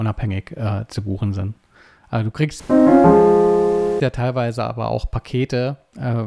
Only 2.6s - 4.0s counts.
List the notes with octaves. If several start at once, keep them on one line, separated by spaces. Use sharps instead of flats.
C4 D#4
C#4 F4
F3 G#3